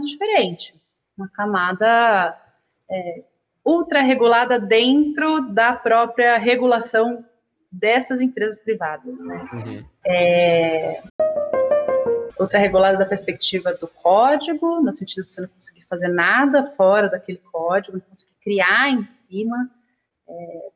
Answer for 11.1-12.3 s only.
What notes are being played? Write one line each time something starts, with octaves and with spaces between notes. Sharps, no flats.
D#5
D5
C5
D5
C5
A#4